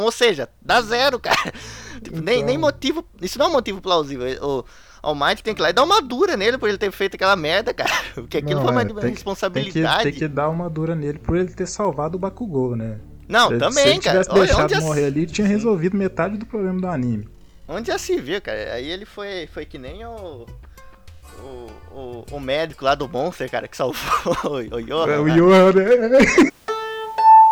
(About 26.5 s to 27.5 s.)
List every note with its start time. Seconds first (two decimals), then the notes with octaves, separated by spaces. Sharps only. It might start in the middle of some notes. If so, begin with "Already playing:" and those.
26.68 A4
27.18 A5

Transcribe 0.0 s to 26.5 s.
Ou seja, dá zero, cara. Tipo, nem, Então. nem motivo. Isso não é um motivo plausível. O Almighty tem que ir lá e dar uma dura nele por ele ter feito aquela merda, cara. Porque aquilo Não, foi uma é, responsabilidade. Tem que, tem que dar uma dura nele por ele ter salvado o Bakugou, né? Não, se, se também, ele cara. tivesse Olha, deixado já, morrer ali, tinha resolvido metade do problema do anime. onde já se viu, cara. Aí ele foi, foi que nem o. O, o, o médico lá do Monster, cara, que salvou o, o Johan. É o. Yohan, né?